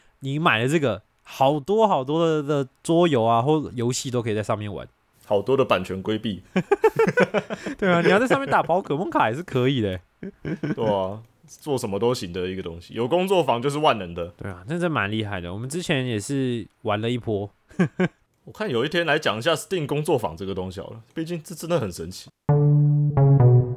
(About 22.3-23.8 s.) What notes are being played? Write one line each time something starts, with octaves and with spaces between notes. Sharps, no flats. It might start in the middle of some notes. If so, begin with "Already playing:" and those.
D3
C#3
B2